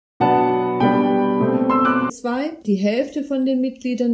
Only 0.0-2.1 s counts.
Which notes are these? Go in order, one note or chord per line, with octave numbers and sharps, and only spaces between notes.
B2 F#3 B3 D4 F#5 A5
B2 G3 D4 G5 B5
B2 A3 C4
C6 E6
D6 F#6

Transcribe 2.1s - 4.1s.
zwei. Die Hälfte von den Mitgliedern